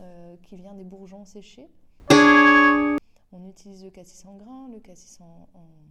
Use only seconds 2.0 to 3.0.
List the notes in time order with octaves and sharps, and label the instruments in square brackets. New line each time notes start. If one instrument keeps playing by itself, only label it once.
[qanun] D4 G#4 [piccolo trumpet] C#5